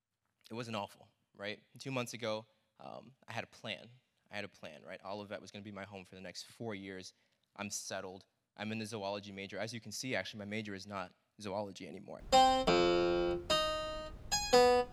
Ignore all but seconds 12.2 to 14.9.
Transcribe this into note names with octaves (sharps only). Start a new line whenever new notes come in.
C4
F2
D#4
G#5
B3